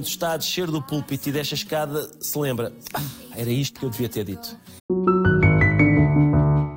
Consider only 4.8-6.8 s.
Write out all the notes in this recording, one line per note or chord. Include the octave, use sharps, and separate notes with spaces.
F#3
F#3 E6
G#1 F#6
G#1 C#7
G#1 B6
D3 C#7
D2
D3
D2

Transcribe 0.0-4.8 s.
está a descer do púlpito e deixa a escada, se lembra: ah, era isto que eu devia ter dito.